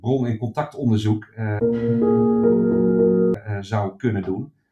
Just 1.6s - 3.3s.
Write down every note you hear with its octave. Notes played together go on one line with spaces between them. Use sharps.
A#2 A#4
A#2
G#4
A#2
F#3 A#4
F#3 A#4
F#3 A#4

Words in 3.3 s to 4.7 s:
zou kunnen doen.